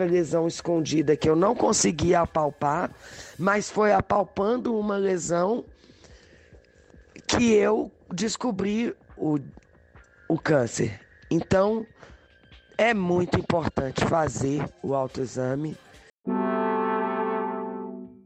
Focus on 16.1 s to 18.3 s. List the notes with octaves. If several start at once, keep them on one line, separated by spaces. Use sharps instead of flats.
C3 G3 A3 B3 F#4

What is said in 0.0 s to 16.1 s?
lesão escondida que eu não conseguia apalpar, mas foi apalpando uma lesão que eu descobri o, o câncer. Então, é muito importante fazer o autoexame,